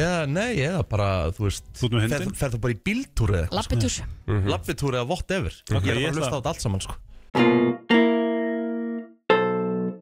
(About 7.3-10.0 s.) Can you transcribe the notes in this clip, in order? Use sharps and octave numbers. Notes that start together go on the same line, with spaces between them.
C2 G#2 B2 A#3 F4
A#3 E4
B1 A4 C5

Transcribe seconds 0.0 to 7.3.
Já, nei, eða bara, þú veist Þú ert með fer, hundinn? fer það bara í bíltúr eða eitthvað Lappitús Mhm. Lappitúr eða whatever. Ég er ég bara að ætla- hlusta á þetta allt saman sko.